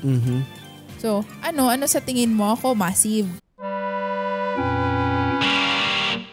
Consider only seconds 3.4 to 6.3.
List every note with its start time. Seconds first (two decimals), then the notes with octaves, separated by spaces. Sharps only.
3.60 G3 B4
4.57 F2 A#2 C#4 G5
5.42 G3 A#3 C#6